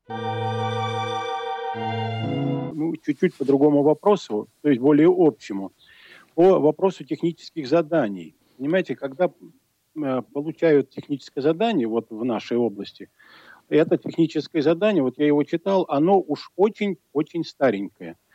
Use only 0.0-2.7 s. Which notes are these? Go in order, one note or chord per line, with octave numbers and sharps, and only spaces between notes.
A2 A#4 B4 G5 D6
A2 F5
C#3 E3 B3